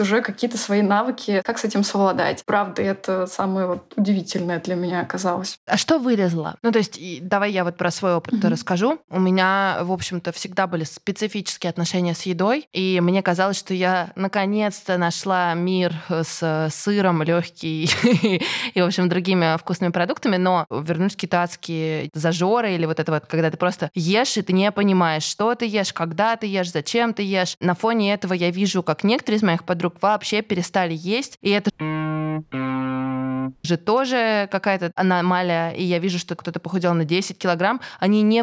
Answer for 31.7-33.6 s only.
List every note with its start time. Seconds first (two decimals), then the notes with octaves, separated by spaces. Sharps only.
31.81 D#3
32.54 C3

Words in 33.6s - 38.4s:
же тоже какая-то аномалия, и я вижу, что кто-то похудел на 10 килограмм, они не